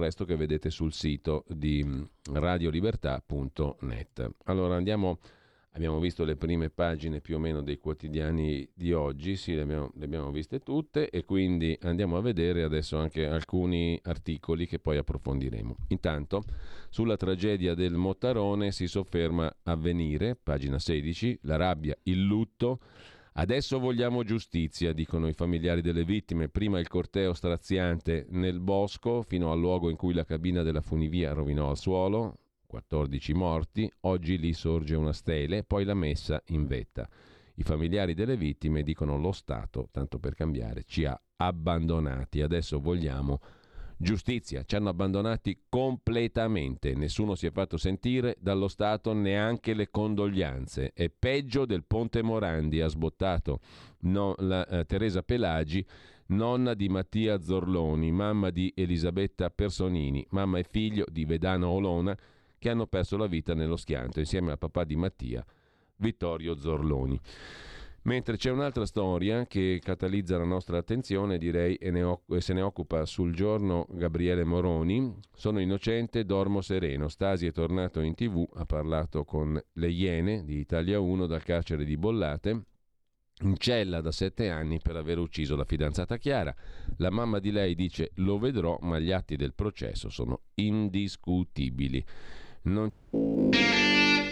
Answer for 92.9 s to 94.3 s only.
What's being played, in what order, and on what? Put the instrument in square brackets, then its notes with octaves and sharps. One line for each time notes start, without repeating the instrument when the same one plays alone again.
[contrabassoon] A1
G#1
[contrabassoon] G1 [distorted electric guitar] A#3
[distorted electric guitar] D4